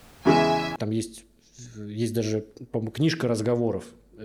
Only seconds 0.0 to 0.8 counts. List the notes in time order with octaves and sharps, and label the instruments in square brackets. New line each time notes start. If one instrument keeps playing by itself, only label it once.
[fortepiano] E2 C#3 E3 G#3 [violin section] E5 G#5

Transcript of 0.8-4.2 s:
там есть, есть даже, книжка разговоров э,